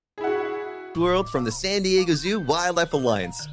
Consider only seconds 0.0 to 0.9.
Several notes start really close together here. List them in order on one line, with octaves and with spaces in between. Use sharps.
G#4 E4 F#5 F#4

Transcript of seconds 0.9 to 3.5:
world, from the San Diego Zoo Wildlife Alliance.